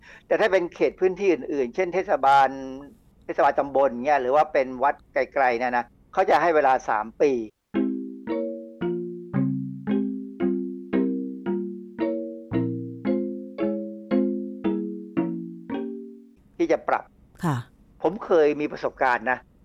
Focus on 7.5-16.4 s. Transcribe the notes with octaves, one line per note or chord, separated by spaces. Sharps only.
G#3 C4 E4 G4
A#3 E4 A#4 C#5
F3 A#3 F4
C#3 G3 C4
G#3 C4 G4
G3 C4 F4
G3 C4 E4 G4 A#4
G3 A#3 F4
A#3 E4 A#4 C#5
A#2 F3 C4 E4 A#4
G#3 C4 F4 C5
G#3 E4 G#4 C#5
G#3 C4 F4 C5
G3 A#3 E4 G#4
F3 A#3 C#4 E4
A#3 C#4 G4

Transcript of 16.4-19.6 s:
ที่จะปรับค่ะผมเคยมีประสบการณ์นะ